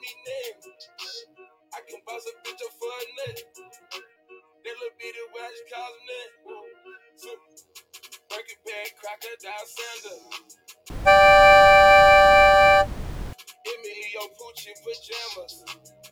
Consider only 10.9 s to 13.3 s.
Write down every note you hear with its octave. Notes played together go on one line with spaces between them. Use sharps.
D5 G5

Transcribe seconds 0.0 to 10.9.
me name. I can boss a bitch up for a nut. That little bitty watch cost me. So, Breaking bad crocodile Sanders.